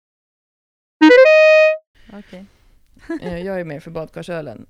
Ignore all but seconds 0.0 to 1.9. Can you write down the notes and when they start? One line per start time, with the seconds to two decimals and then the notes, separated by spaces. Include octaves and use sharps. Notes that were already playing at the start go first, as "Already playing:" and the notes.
1.02 D#4
1.10 B4
1.17 C5
1.25 D#5